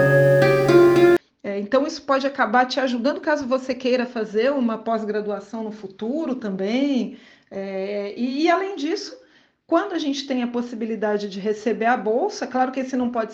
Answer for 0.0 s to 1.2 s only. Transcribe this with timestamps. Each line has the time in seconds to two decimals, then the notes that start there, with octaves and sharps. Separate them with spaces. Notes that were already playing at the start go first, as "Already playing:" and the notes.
Already playing: C#3 F#3 D4 G#4
0.42 G4
0.68 F4
0.96 F4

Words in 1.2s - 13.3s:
É, então, isso pode acabar te ajudando caso você queira fazer uma pós-graduação no futuro também. É, e, e, além disso, quando a gente tem a possibilidade de receber a bolsa, claro que esse não pode